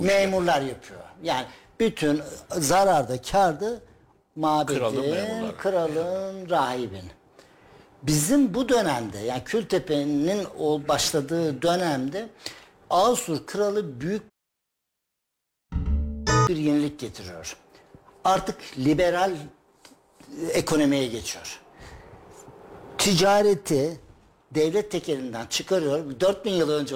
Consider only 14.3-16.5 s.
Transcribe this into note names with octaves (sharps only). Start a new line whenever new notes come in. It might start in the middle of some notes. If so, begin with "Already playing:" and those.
F2 C#3
D2
B1 D#4 A4 B4 D#5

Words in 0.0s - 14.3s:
işi Memurlar yapıyor. Yani bütün zararda, karda mabedin, Kralın memurları. kralın, rahibin. Bizim bu dönemde yani Kültepe'nin o başladığı dönemde Asur kralı büyük